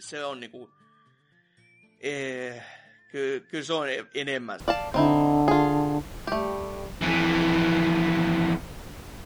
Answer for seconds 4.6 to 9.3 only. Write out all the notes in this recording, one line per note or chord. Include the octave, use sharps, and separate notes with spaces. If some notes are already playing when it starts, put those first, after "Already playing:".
D5 F5 A5
D3 C4 D#4 E4
F4 G#4
G3 A3 G4
F2 E3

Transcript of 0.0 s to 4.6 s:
se on niinku... Ee, kyllä, kyllä se on enemmän